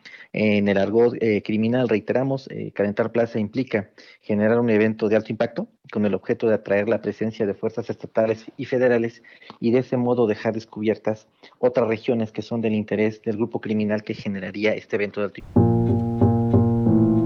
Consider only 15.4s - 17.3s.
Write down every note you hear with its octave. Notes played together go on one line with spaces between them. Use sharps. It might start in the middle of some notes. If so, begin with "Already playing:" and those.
A#2 F3
A#2
A#2
A#2
A2 E3